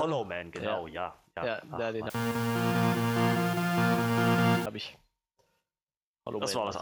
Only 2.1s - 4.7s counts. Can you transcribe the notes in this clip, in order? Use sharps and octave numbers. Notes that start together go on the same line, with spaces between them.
A#2
A#2
F3
A#2
A#2
F3
F3
F3
A#2
A#2
F3
A#2